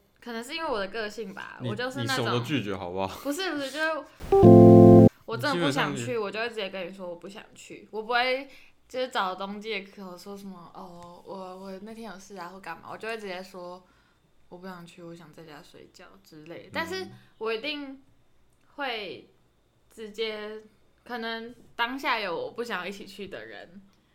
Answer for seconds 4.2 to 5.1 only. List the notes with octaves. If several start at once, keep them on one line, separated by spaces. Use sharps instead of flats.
G4
A2 F3 A3 C4 F4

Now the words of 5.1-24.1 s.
我真的不想去，我就会直接跟你说我不想去，我不会就是找中介口说什么哦，我我那天有事啊或干嘛，我就会直接说我不想去，我想在家睡觉之类的。但是我一定会直接，可能当下有我不想一起去的人，